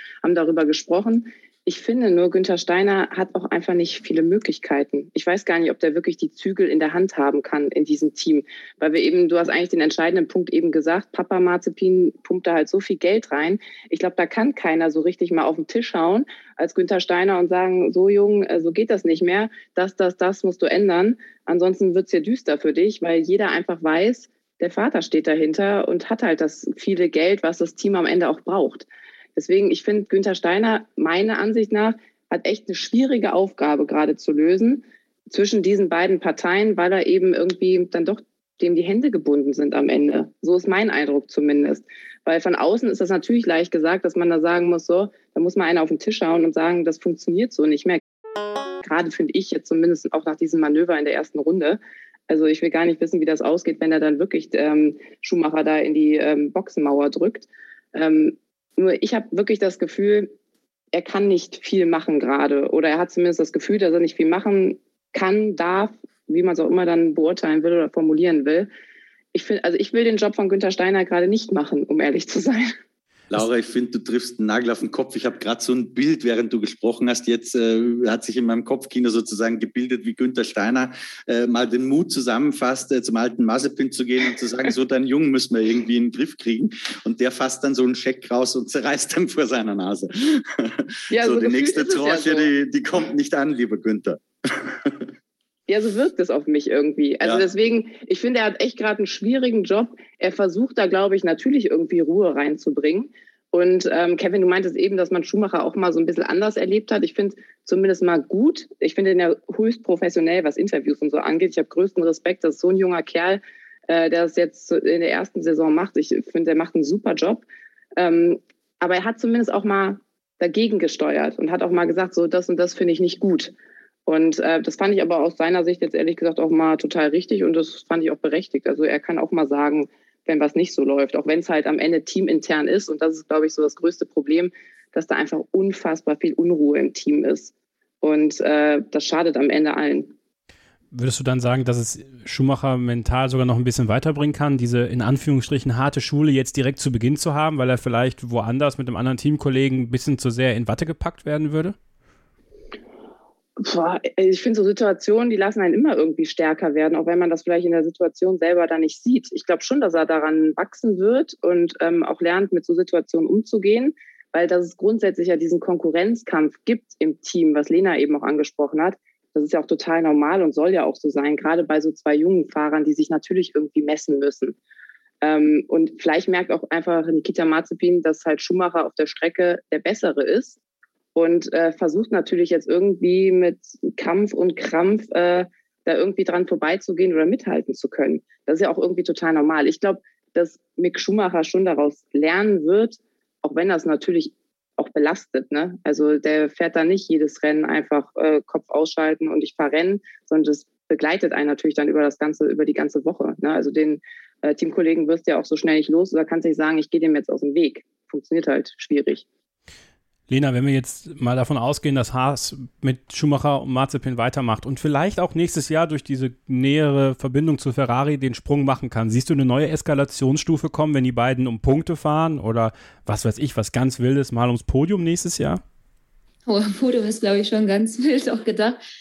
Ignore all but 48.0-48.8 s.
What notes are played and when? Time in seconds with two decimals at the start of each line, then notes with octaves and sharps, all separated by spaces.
48.24 A4
48.35 G#3 G#4
48.56 C#4
48.65 F#4